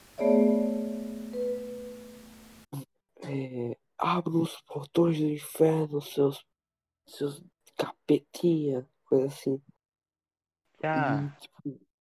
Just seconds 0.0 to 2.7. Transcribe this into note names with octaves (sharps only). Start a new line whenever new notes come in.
A3 B3 G#4 C#5 D5 E5
B4